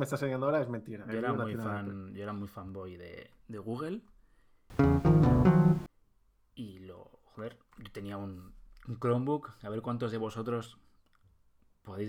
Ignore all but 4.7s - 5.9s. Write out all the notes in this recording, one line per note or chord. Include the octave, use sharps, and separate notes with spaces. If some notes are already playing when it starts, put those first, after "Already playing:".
E2 C#3
G#1 D#3 F3
F#1 D2 B2 D3
D#3 F3 F#3